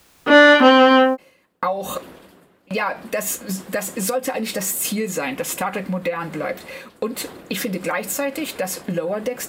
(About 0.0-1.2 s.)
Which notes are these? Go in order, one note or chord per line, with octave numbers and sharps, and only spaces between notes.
D4
C4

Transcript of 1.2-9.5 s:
auch ja, das, das sollte eigentlich das Ziel sein, dass Star Trek modern bleibt. Und ich finde gleichzeitig, dass Lower Decks